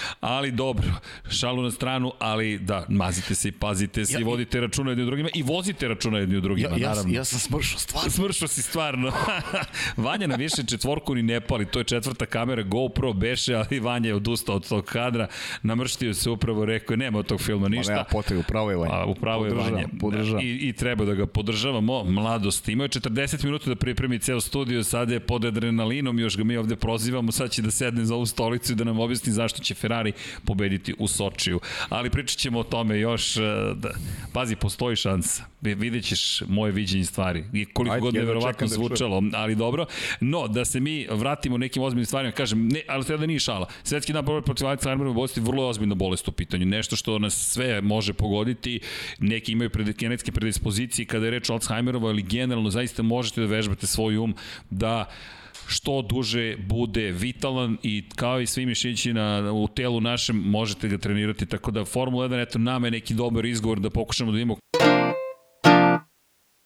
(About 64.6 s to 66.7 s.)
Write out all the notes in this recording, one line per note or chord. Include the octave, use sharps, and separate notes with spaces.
B4
C3 F3 A#3 D4 C5
C3 F3 A#3 D4